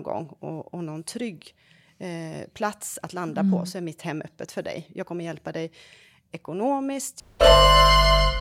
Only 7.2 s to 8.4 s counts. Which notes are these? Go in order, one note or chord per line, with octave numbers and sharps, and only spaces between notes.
G1 C5 D5 E5 C6 F#6